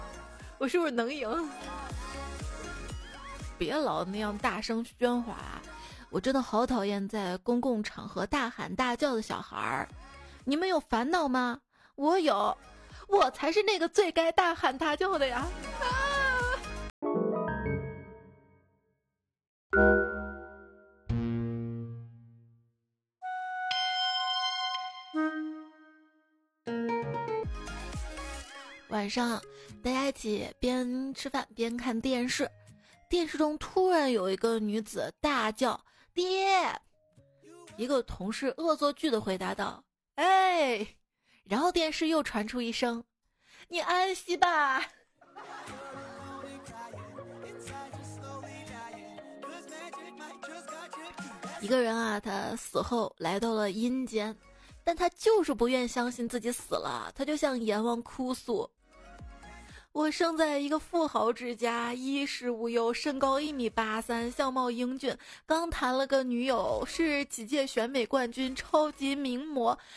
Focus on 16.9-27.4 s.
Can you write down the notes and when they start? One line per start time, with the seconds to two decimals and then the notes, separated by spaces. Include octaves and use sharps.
17.02 D4 F4 G#4 E5 C#6
17.14 F3 G3 A3 G4 A4 B4
17.32 D#5 E5 B5 D#6
17.48 C2 A#5 G6 G#6
17.65 F#2 C#3 G3 A4 C#7
19.73 C#2 G4 F6 F#6
21.09 A#2
23.22 F#5
23.72 C6
25.14 D#4
26.67 A#3
26.89 A#4
27.02 C#2
27.14 A#4
27.28 A4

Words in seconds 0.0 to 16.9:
我是不是能赢？别老那样大声喧哗！我真的好讨厌在公共场合大喊大叫的小孩儿。你们有烦恼吗？我有，我才是那个最该大喊大叫的呀！